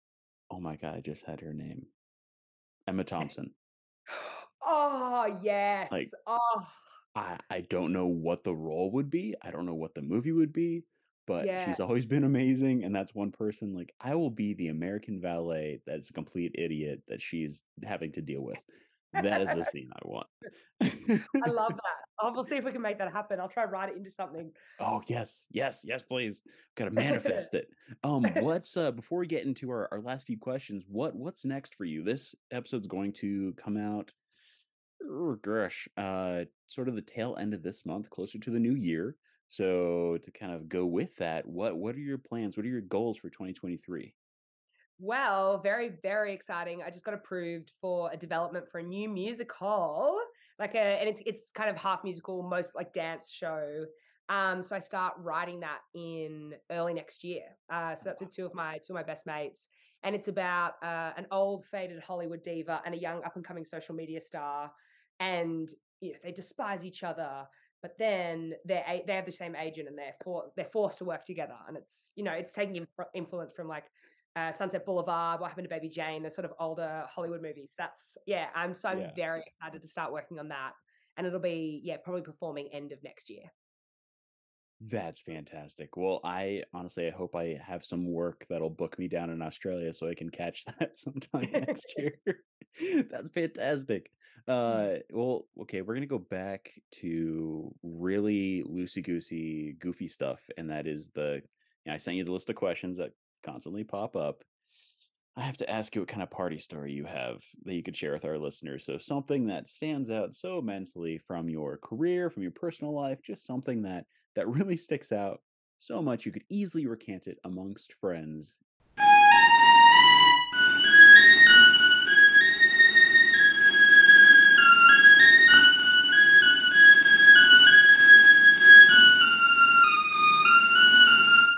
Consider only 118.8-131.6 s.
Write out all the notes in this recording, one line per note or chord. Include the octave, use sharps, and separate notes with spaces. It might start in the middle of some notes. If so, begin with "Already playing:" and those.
G#5
A#5
A#5
B5
F#6
G#6
A#6
F#6
F#6
G#6
A#6
G#6
G#6
F6
G#6
A#6
F#6
F#6
G#6
F#6
G#6
G#6
F#6
G#6
G#6
G#6
F#6
F6
D#6
D#6
F6
F#6
F6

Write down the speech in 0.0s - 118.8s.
oh my god, I just had her name. Emma eh Thompson. Oh, yes, Like. Oh, I I don't know what the role would be, I don't know what the movie would be, but yeah. she's always been amazing, and that's one person, like, I will be the American valet that's a complete idiot that she's having to deal with. That is the scene I want. I love that. We'll see if we can make that happen. I'll try write it into something. Oh, yes, yes, yes, please. Gotta manifest it. Um, what's, uh before we get into our our last few questions, what what's next for you? This episode's going to come out Oh gosh, uh, sort of the tail end of this month, closer to the new year. So to kind of go with that, what what are your plans? What are your goals for 2023? Well, very, very exciting. I just got approved for a development for a new musical, like a, and it's it's kind of half musical, most like dance show. Um, so I start writing that in early next year. Uh, so that's with two of my two of my best mates, and it's about uh, an old faded Hollywood diva and a young up and coming social media star, and you know they despise each other. But then they're they have the same agent and they're for, they're forced to work together, and it's you know it's taking influence from like uh, Sunset Boulevard, What Happened to Baby Jane, the sort of older Hollywood movies. That's yeah, I'm so I'm Yeah. very excited to start working on that, and it'll be yeah probably performing end of next year. That's fantastic. Well, I honestly, I hope I have some work that'll book me down in Australia so I can catch that sometime next year. That's fantastic. Mm. Uh, well, okay, we're gonna go back to really loosey goosey, goofy stuff, and that is the. You know, I sent you the list of questions that constantly pop up. I have to ask you what kind of party story you have that you could share with our listeners. So something that stands out so immensely from your career, from your personal life, just something that that really sticks out so much you could easily recant it amongst friends